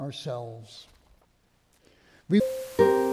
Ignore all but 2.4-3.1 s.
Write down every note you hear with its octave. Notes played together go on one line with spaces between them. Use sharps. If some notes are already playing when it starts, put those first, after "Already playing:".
Already playing: C5
C4 G4 A#4